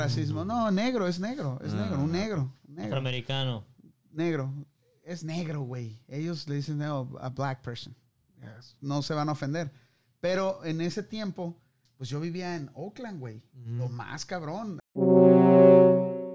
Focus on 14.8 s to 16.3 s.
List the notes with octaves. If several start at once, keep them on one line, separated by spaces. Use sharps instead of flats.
C3 F#3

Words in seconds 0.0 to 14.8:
racismo. No, negro, es negro, es negro, un negro, un negro, Afroamericano. negro. Es negro, güey. Ellos le dicen no, a black person. Yes. No se van a ofender. Pero en ese tiempo, pues yo vivía en Oakland, güey. Lo más cabrón.